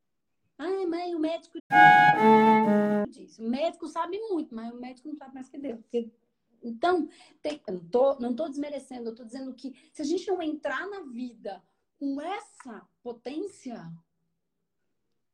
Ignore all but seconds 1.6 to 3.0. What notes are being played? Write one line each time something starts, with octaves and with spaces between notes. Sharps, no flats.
F#5 G#5
A3 A4
G#3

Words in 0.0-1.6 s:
Ai, mãe, o médico